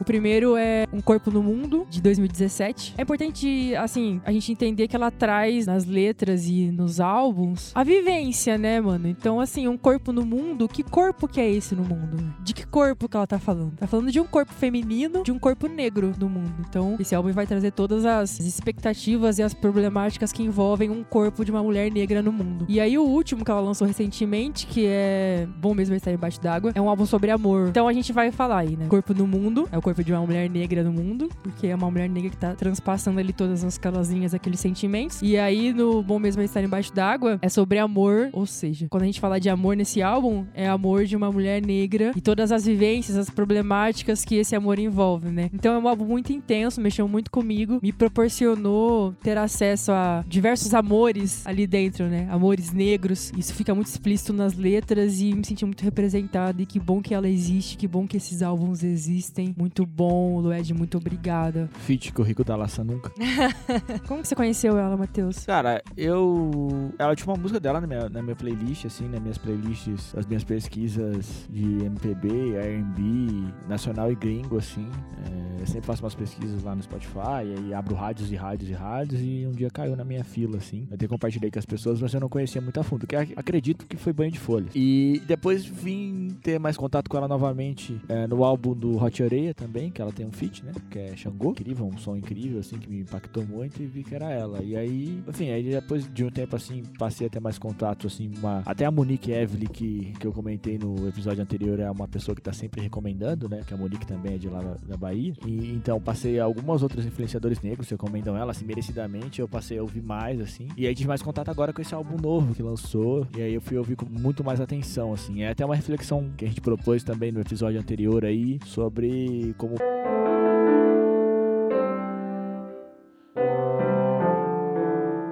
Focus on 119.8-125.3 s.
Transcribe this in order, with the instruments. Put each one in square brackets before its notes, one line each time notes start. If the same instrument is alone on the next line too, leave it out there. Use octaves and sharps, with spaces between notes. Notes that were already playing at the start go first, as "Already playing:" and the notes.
Already playing: [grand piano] B3
[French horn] A3 [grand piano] C4
[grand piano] E4
E4
D4
[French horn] G3 [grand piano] C4
[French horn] C3 [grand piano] B3
[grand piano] G3
[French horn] D3 [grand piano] F3
[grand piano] E3